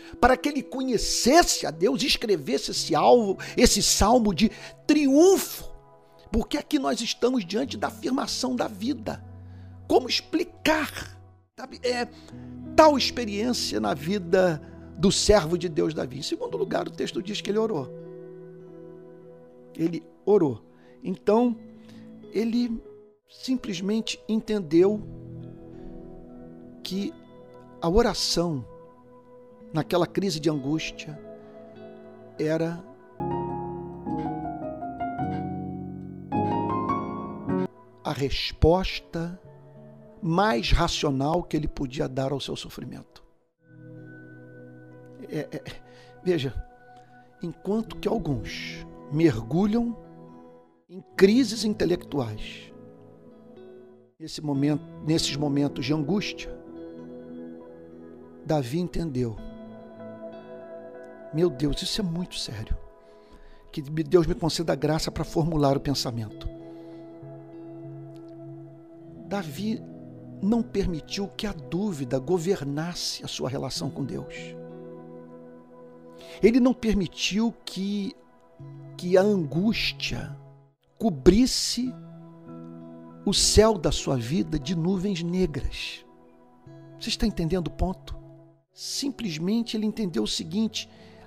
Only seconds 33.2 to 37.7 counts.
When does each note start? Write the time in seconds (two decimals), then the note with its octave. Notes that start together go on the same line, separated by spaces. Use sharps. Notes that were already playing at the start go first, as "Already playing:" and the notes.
Already playing: C#2 C#3 F3 G#5
33.31 A#5
33.49 G#5
34.06 C2 C3 D#3 G#5
34.25 F#5
34.44 F5
34.62 D#5
34.81 F5
35.00 F5
35.18 F#1 F#2 D#3 F#3 F#5
36.32 G#1 G#2 F3 G#3 G#5
36.51 A#5
36.69 C6
36.89 C#6
37.47 C#3 F#3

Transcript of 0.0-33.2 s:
para que ele conhecesse a Deus escrevesse esse alvo, esse salmo de triunfo. Porque aqui nós estamos diante da afirmação da vida. Como explicar sabe, é, tal experiência na vida do servo de Deus Davi? Em segundo lugar, o texto diz que ele orou. Ele orou. Então, ele simplesmente entendeu que a oração, naquela crise de angústia, era